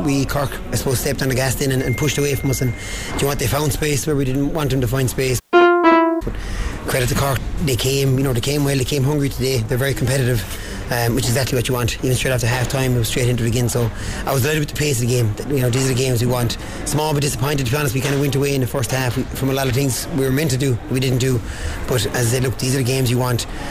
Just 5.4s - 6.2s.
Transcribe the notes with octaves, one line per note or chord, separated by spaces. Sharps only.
F4
E4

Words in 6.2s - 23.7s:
but credit to Cork, they came. You know, they came well. They came hungry today. They're very competitive, um, which is exactly what you want. Even straight after half time, it was straight into it again. So I was delighted with the pace of the game. You know, these are the games we want. Small but disappointed. To be honest, we kind of went away in the first half from a lot of things we were meant to do. We didn't do, but as said, look, these are the games you want.